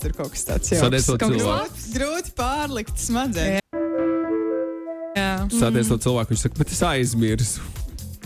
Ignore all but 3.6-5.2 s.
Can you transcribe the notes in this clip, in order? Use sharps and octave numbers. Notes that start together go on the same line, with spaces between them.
E4 D5
C5
E4
E4
A4
C5
E5